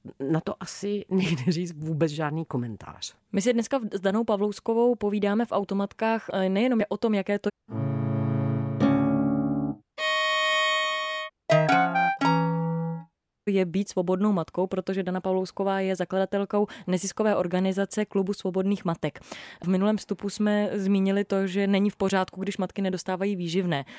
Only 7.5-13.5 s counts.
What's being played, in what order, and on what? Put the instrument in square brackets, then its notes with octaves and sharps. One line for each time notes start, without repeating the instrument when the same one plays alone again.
[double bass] A2 C#3
[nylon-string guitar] D2 C#4
[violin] D#5 C#6
[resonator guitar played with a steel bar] D#3 E5
[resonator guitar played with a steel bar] F3 C#4 [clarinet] F#5
[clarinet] G5
[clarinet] E3 [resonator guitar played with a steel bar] C#4 A#5